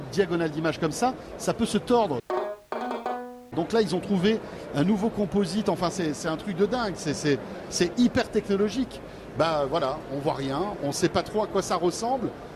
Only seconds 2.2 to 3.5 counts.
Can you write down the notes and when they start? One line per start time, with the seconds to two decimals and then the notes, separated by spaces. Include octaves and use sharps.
2.30 F#3
2.37 G#3
2.72 A#3
2.81 B3
2.91 A#3
3.06 B3